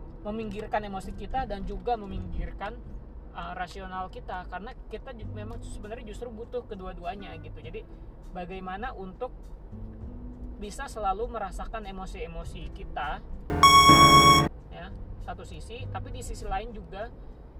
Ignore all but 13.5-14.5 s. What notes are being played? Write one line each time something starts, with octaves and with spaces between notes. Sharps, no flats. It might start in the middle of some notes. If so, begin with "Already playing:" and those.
Already playing: E1 E2 D3
C#6
E1 D2 C#3 E3